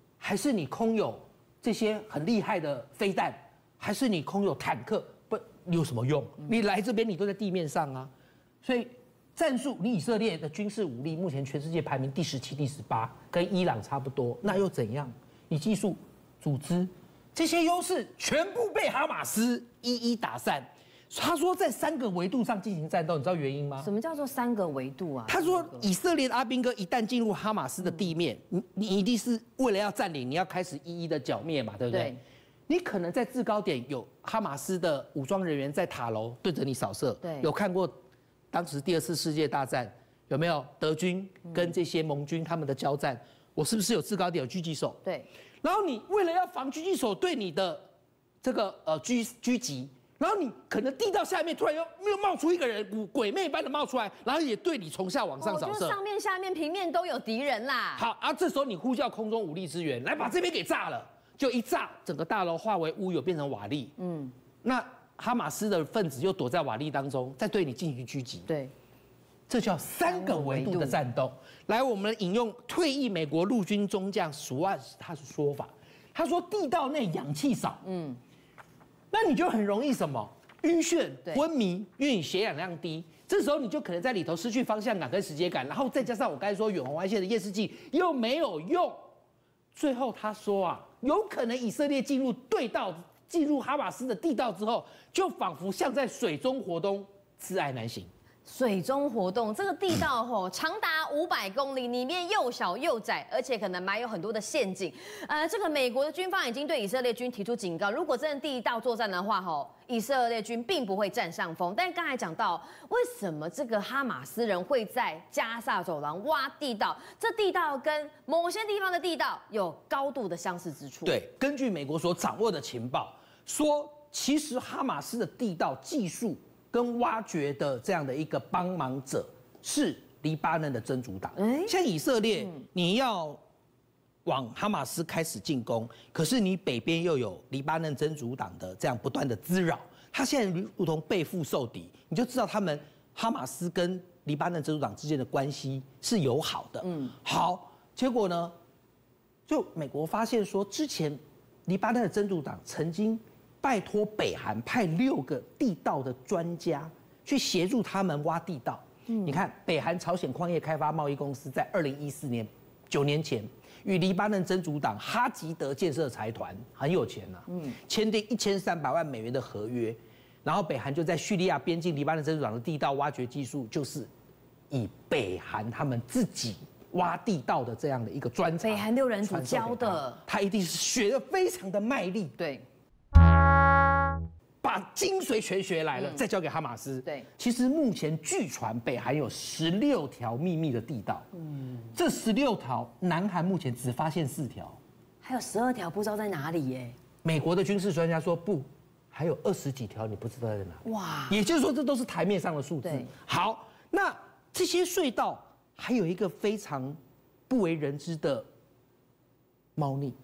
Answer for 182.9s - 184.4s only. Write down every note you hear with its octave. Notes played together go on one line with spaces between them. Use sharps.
E2 C#4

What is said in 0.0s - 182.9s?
还是你空有这些很厉害的飞弹，还是你空有坦克，不，你有什么用？你来这边你都在地面上啊。所以战术，你以色列的军事武力目前全世界排名第十七、第十八，跟伊朗差不多，那又怎样？你技术、组织。”这些优势全部被哈马斯一一打散。他说，在三个维度上进行战斗，你知道原因吗？什么叫做三个维度啊？他说，以色列的阿兵哥一旦进入哈马斯的地面，你你一定是为了要占领，你要开始一一的剿灭嘛，对不对？对。你可能在制高点有哈马斯的武装人员在塔楼对着你扫射。对。有看过当时第二次世界大战有没有德军跟这些盟军他们的交战？我是不是有制高点有狙击手？对。然后你为了要防狙击手对你的这个呃狙狙击，然后你可能地道下面突然又又冒出一个人，鬼魅般的冒出来，然后也对你从下往上扫射。哦，上面下面平面都有敌人啦。好，啊，这时候你呼叫空中武力支援来把这边给炸了，就一炸，整个大楼化为乌有，变成瓦砾。嗯。那哈马斯的分子又躲在瓦砾当中，再对你进行狙击。对。这叫三个维度的战斗。来，我们引用退役美国陆军中将苏万他的说法，他说地道内氧气少，嗯，那你就很容易什么？晕眩、昏迷，因为你血氧量低，这时候你就可能在里头失去方向感跟时间感，然后再加上我刚才说远红外线的夜视镜又没有用，最后他说啊，有可能以色列进入对道，进入哈马斯的地道之后，就仿佛像在水中活动，自爱难行。水中活动，这个地道吼 长达五百公里，里面又小又窄，而且可能埋有很多的陷阱。呃，这个美国的军方已经对以色列军提出警告，如果真的地道作战的话，吼，以色列军并不会占上风。但刚才讲到，为什么这个哈马斯人会在加萨走廊挖地道？这地道跟某些地方的地道有高度的相似之处。对，根据美国所掌握的情报，说其实哈马斯的地道技术。跟挖掘的这样的一个帮忙者是黎巴嫩的真主党。像以色列，你要往哈马斯开始进攻，可是你北边又有黎巴嫩真主党的这样不断的滋扰，他现在如同背腹受敌，你就知道他们哈马斯跟黎巴嫩真主党之间的关系是友好的。嗯，好，结果呢，就美国发现说，之前黎巴嫩的真主党曾经。拜托北韩派六个地道的专家去协助他们挖地道。嗯，你看，北韩朝鲜矿业开发贸易公司在二零一四年九年前与黎巴嫩真主党哈吉德建设财团很有钱呐，嗯，签订一千三百万美元的合约，然后北韩就在叙利亚边境黎巴嫩真主党的地道挖掘技术，就是以北韩他们自己挖地道的这样的一个专长，北韩六人组教的，他一定是学的非常的卖力，对。